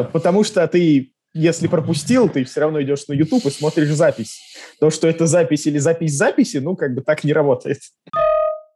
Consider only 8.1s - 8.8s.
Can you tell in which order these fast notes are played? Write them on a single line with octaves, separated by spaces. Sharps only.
D#6 E5 D#5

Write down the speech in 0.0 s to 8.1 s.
потому что ты если пропустил, ты все равно идешь на YouTube и смотришь запись. То, что это запись или запись записи, ну, как бы так не работает.